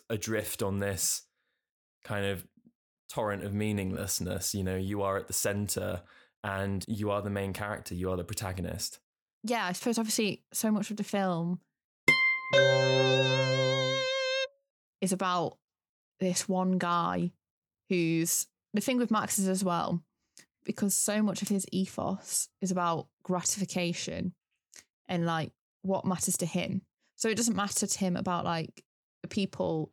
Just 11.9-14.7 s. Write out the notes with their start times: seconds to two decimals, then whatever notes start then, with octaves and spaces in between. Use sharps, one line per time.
12.08 C6
12.53 C3 C5 C#5 G6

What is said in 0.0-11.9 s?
adrift on this kind of torrent of meaninglessness. You know, you are at the center and you are the main character, you are the protagonist. yeah, I suppose obviously so much of the film